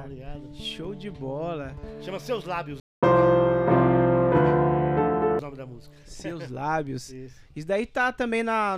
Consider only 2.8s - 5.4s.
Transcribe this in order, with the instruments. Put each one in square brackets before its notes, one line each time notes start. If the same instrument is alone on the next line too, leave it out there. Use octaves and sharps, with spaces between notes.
[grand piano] C2 C3 F3 C4 C5
C2 C3 F3 C4
D2 D3 F3 B4
D2 D3 F3 A4
A4